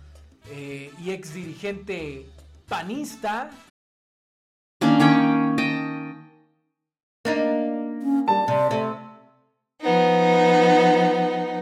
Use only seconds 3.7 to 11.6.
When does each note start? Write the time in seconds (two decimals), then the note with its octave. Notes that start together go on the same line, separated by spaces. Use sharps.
4.81 D#3 A#3 C#4 D4
5.00 D#3 C#4 C#5 G5
5.58 D#5 G5 A5
7.25 A#3 D4 D#4
8.02 C#4
8.28 G3 A5
8.48 C3 D5
8.71 C3 A3
9.82 F3 B3 D#4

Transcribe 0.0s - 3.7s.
eh, y ex dirigente panista,